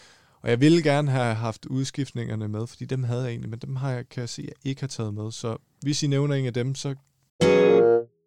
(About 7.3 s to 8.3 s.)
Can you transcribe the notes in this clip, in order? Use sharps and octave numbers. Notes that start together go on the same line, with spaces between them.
B2 F#3 C#4 G#4
A#2